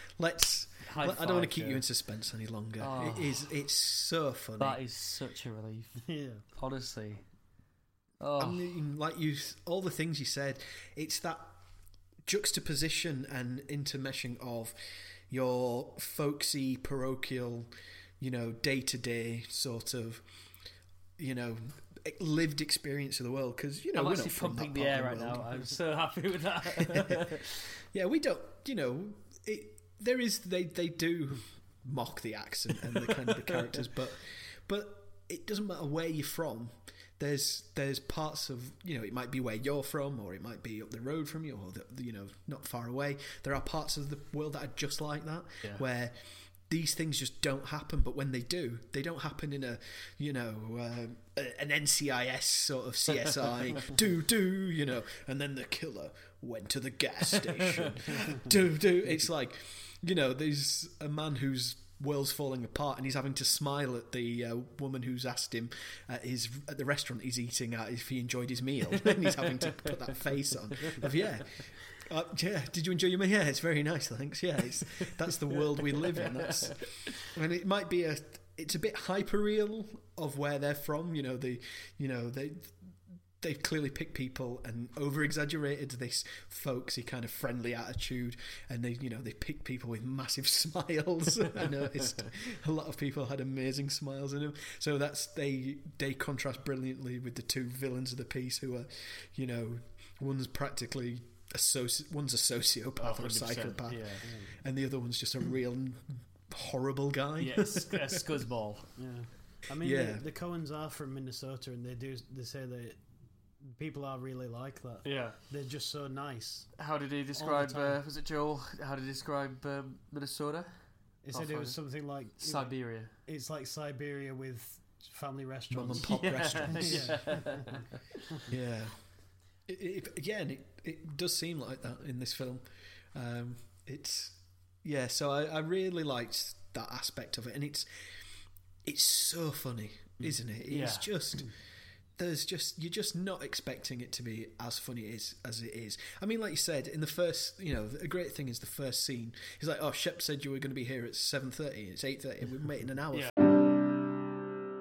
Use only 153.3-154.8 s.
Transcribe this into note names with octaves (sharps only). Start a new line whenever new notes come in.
C3 G3 D4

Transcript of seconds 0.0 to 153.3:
let's. I don't want to keep you in suspense any longer. Oh. It is. It's so funny. That is such a relief, yeah. honestly. Oh, I mean, like you, all the things you said. It's that juxtaposition and intermeshing of your folksy, parochial, you know, day to day sort of, you know, lived experience of the world. Because you know, I'm we're actually not from pumping the air right the now. I'm so happy with that. Yeah, we don't. You know, it, there is they they do mock the accent and the kind of the characters, but but it doesn't matter where you're from. There's there's parts of you know it might be where you're from, or it might be up the road from you, or the, you know not far away. There are parts of the world that are just like that, Yeah. where these things just don't happen. But when they do, they don't happen in a you know uh, an NCIS sort of CSI do do you know, and then the killer went to the gas station do do. It's like you know, there's a man whose world's falling apart, and he's having to smile at the uh, woman who's asked him at his at the restaurant he's eating at if he enjoyed his meal, and he's having to put that face on of yeah. Uh, yeah, did you enjoy your meal? Yeah, it's very nice, thanks. Yeah, that's the world we live in. That's, and it might be a, it's a bit hyper real of where they're from. You know, the, you know, they, they've clearly picked people and over exaggerated this folksy kind of friendly attitude and they you know they picked people with massive smiles i noticed a lot of people had amazing smiles in them so that's they they contrast brilliantly with the two villains of the piece who are you know one's practically a soci- one's a sociopath or a oh, psychopath Yeah, and the other one's just a real horrible guy yes, a scuzzball. Yeah. I mean, Yeah. the, the Coens are from Minnesota, and they do they say that people are really like that. Yeah. They're just so nice. How did he describe? time. Uh, was it Joel? How did he describe um, Minnesota? They Oh, said it was something like Siberia. it's like Siberia with family mum restaurants. and pop Yeah. restaurants yeah. Yeah. It, it, again, it, it does seem like that in this film. Um, it's yeah. So I, I really liked that aspect of it, and it's it's so funny, isn't it? It's Yeah. just there's just you're just not expecting it to be as funny as as it is. I mean, like you said in the first, you know, a great thing is the first scene. He's like, "Oh, Shep said you were going to be here at seven thirty. It's eight thirty. We're waiting an hour Yeah.